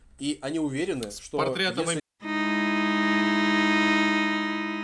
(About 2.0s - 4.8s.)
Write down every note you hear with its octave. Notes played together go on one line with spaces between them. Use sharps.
G#3 D#4 E4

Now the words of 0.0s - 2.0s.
и они уверены, что Портретом если не-